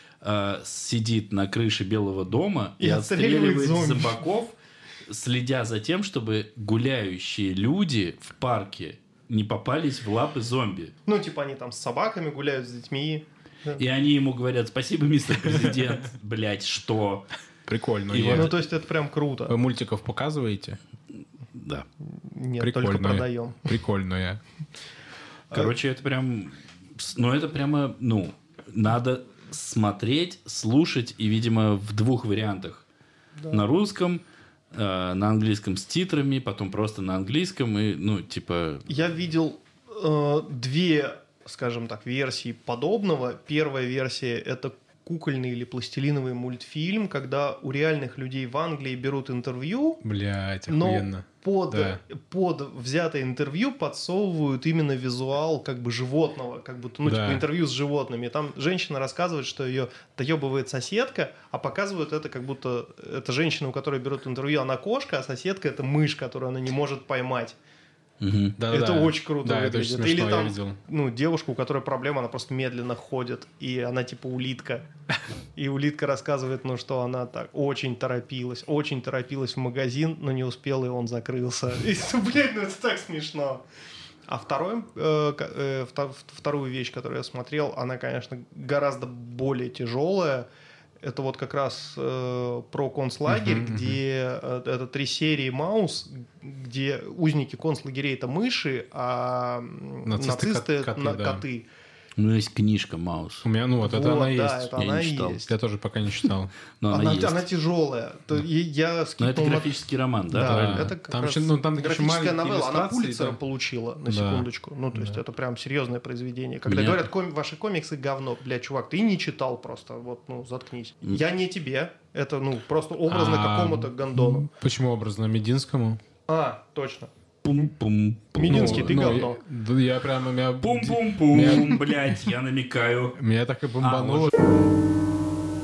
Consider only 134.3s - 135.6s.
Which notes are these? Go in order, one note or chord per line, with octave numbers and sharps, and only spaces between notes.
A#4
A1 G2 D#3 A4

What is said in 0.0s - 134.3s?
э, сидит на крыше Белого дома и, И отстреливает отстреливает зомбаков, следя за тем, чтобы гуляющие люди в парке не попались в лапы зомби. Ну, типа они там с собаками гуляют, с детьми. И они ему говорят, спасибо, мистер президент. Блять, что? Прикольно. И Я- Ну, то есть это прям круто. Вы мультиков показываете? Да. Нет, Прикольно. только продаем. Прикольно. Короче, это прям... Ну, это прямо, ну, надо смотреть, слушать, и, видимо, в двух вариантах. На русском, э, на английском с титрами, потом просто на английском, и, ну, типа... Я видел э, две, скажем так, версии подобного. Первая версия это кукольный или пластилиновый мультфильм, когда у реальных людей в Англии берут интервью, Блять, но охуенно. под, Да. под взятое интервью подсовывают именно визуал как бы животного, как будто, ну, Да. типа интервью с животными. Там женщина рассказывает, что ее доебывает соседка, а показывают это как будто это женщина, у которой берут интервью, она кошка, а соседка это мышь, которую она не может поймать. Мгм. Да-да-да. это очень круто Да, это выглядит. очень смешно, Или я там, видел. ну, девушка, у которой проблема, она просто медленно ходит, и она типа улитка. И улитка рассказывает, ну, что она так очень торопилась, очень торопилась в магазин, но не успела, и он закрылся. И, блядь, ну это так смешно. А второй, э, э, вто- вторую вещь, которую я смотрел, она, конечно, гораздо более тяжелая. Это вот как раз э, про концлагерь, Мгм, где э, это три серии Маус, где узники концлагерей это мыши, а Нацисты нацисты, кот- коты, на- да. коты. Ну, есть книжка Маус. У меня, ну вот, это Вот, она да, есть. это Я она не читал. есть. Я тоже пока не читал. Но она, Она, есть. она тяжелая. То я Но скипнул это на- графический роман, да? Да, правильно? это как Там раз еще- ну, там графическая новелла. Она Пулитцера да. получила, на Да. секундочку. Ну, то есть это прям серьезное произведение. Когда Меня- говорят, «Ком- ваши комиксы говно, бля, чувак, ты не читал просто, вот, ну, заткнись. Я не тебе, это, ну, просто образно А, какому-то гондону. Почему образно? Мединскому? А, точно. Пум-пум. Мединский, ты ну, говно. Я, я прям, у меня... Пум-пум-пум, блядь, я намекаю. Меня так и А, он же бомбануло.